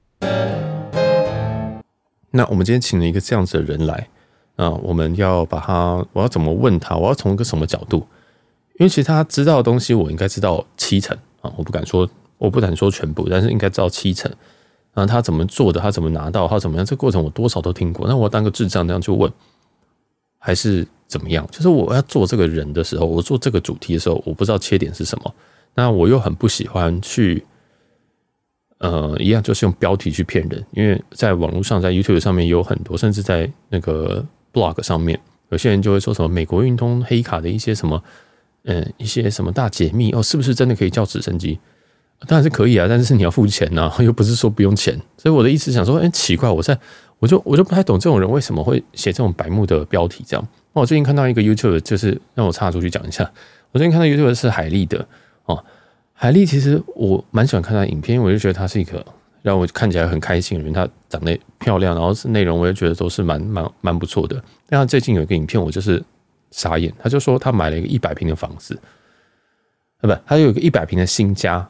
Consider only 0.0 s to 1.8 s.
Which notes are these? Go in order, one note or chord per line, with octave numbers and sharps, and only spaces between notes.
F#2 A2 F#3 G3 A#3 C#4
G#2 D#3
D3 E3 G3 G#3 C5 D#5
D#2 A2 A3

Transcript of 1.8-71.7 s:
那我们今天请了一个这样子的人来，啊，我们要把他，我要怎么问他？我要从一个什么角度？因为其实他知道的东西，我应该知道七成啊，我不敢说，我不敢说全部，但是应该知道七成。啊，他怎么做的？他怎么拿到？他怎么样？这过程我多少都听过。那我当个智障这样去问，还是怎么样？就是我要做这个人的时候，我做这个主题的时候，我不知道切点是什么。那我又很不喜欢去。呃，一样就是用标题去骗人，因为在网络上，在 YouTube 上面有很多，甚至在那个 Blog 上面，有些人就会说什么美国运通黑卡的一些什么，嗯，一些什么大解密哦，是不是真的可以叫直升机？当然是可以啊，但是你要付钱呐， 又不是说不用钱。所以我的意思想说，哎，奇怪，我在我就我就不太懂这种人为什么会写这种白目的标题这样。那我最近看到一个 YouTube，就是让我插出去讲一下，我最近看到 YouTube 是海丽的 哦。海丽其实我蛮喜欢看她影片，因为我就觉得她是一个让我看起来很开心的人。她长得漂亮，然后是内容，我也觉得都是蛮蛮蛮不错的。但她最近有一个影片，我就是傻眼。她就说她买了一个一百平的房子，不，他有一个一百平的新家。